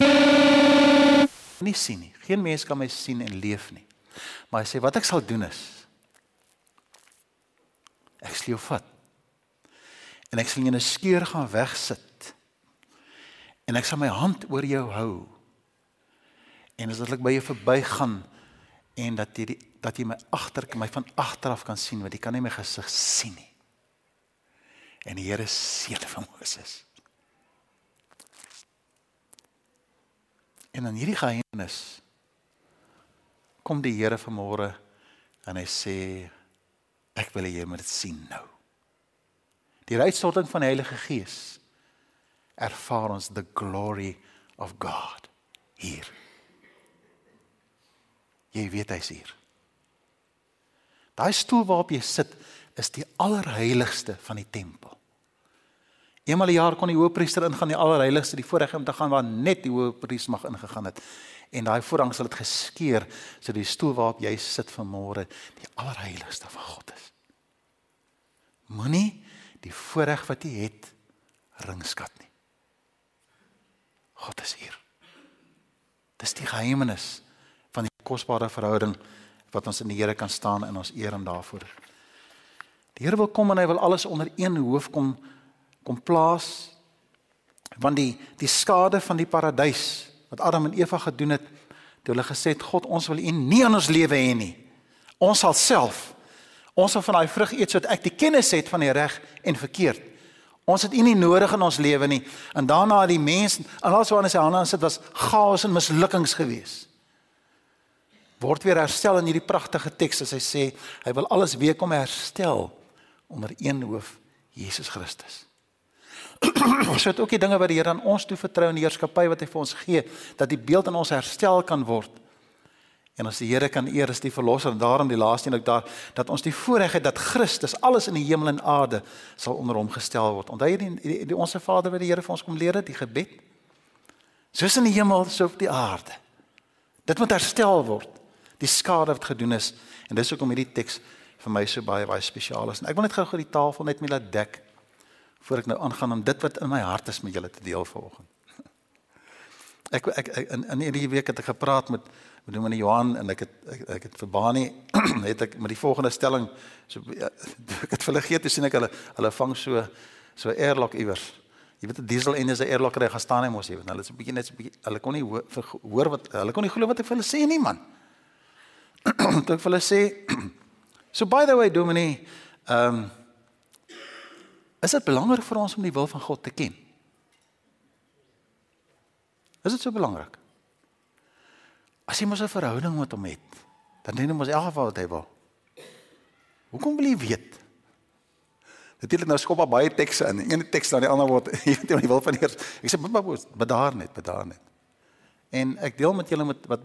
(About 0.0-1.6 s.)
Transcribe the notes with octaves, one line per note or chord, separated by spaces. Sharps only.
C#4 D4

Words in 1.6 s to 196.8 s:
nie sien nie. Geen mens kan my sien en leef nie. Maar hy sê wat ek sal doen is ek sal jou vat en ek sal jou in 'n skeur gaan wegsit. En ek sal my hand oor jou hou. En as ek by jou verbygaan en dat jy die, dat jy my agter my van agter af kan sien want jy kan nie my gesig sien nie. En die Here te van Moses. En dan hierdie geheimnis kom die Here vanmôre en hy sê ek wil hê jy moet dit sien nou. Die uitstorting van die Heilige Gees ervaar ons the glory of God hier. Jy weet hy's hier. Daai stoel waarop jy sit is die allerheiligste van die tempel. Eenmal 'n jaar kon die hoofpriester ingaan die allerheiligste, die voorreg om te gaan waar net die hoofpriester mag ingegaan het. En daai voorhang sal dit geskeur so die stoel waarop jy sit vanmôre die allerheiligste van God is. Moenie die voorreg wat jy het ringskat nie. God is hier. Dis die geheimenis van die kosbare verhouding wat ons in die Here kan staan en ons eer hom daarvoor. Die Here wil kom en hy wil alles onder een hoof kom kom plaas want die die skade van die paradys wat Adam en Eva gedoen het toe hulle gesê het God ons wil U nie in ons lewe hê nie. Ons sal self Ons sal van daai vrug eet sodat ek die kennis het van die reg en verkeerd. Ons het U nie nodig in ons lewe nie. En daarna het die mens en alles wat in sy hande sit was chaos en mislukkings gewees. Word weer herstel in hierdie pragtige teks as hy sê hy wil alles weer kom herstel onder een hoof Jesus Christus. Ons het ook die dinge wat die Here aan ons toe vertrou in die heerskappy wat hy vir ons gee dat die beeld in ons herstel kan word En as die Here kan eer as die verlosser en daarom die laaste een ook daar dat ons die voorreg het dat Christus alles in die hemel en aarde sal onder hom gestel word. Onthou jy die, die, die onsse Vader wat die Here vir ons kom leer het, die gebed? Soos in die hemel, so op die aarde. Dit moet herstel word. Die skade wat gedoen is en dis hoekom hierdie teks vir my so baie baie spesiaal is. En ek wil net gou-gou die tafel net mee laat dek voor ek nou aangaan om dit wat in my hart is met julle te deel vanoggend. Ek ek, ek in in hierdie week het ek gepraat met met dominee Johan en ek het ek, ek het vir Bani het ek met die volgende stelling so ja, ek het hulle gee te sien ek hulle hulle vang so so airlock iewers. Jy weet 'n diesel en is 'n airlock reg gestaan hy mos jy weet. Hulle is 'n bietjie net so bietjie hulle kon nie hoor, hoor wat hulle kon nie glo wat ek vir hulle sê nie man. Toe ek vir hulle sê so by the way dominee ehm um, is dit belangrik vir ons om die wil van God te ken? Is dit so belangrik? As jy mos 'n verhouding met hom het, dan doen jy mos elke geval wat hy wil. Hoekom wil jy weet? Natuurlik nou skop baie tekste in. Een teks dan die ander word jy weet jy wil van eers. Ek sê bedaar net, bedaar net. En ek deel met julle met wat